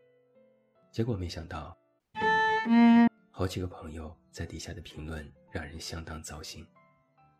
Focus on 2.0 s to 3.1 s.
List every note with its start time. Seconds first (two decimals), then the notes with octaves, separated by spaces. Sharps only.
2.19 A4
2.69 A#3